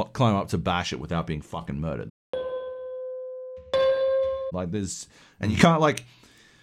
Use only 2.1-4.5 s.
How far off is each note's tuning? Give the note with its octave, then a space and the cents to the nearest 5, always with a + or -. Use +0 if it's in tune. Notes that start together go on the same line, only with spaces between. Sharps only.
C5 -35
C5 +30